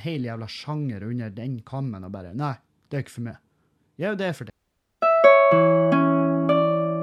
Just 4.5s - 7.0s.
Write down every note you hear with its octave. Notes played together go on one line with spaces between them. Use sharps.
E5
C#5
E3
C#4
D5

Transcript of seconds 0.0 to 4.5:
hel jævla sjanger under den kammen og bare Nei, det er ikke for meg. Jo, det er for